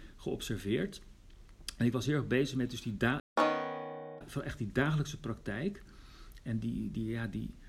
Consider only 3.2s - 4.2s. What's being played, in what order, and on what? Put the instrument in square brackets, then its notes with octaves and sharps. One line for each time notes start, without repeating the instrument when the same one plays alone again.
[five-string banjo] D#3 F3 B3 C#4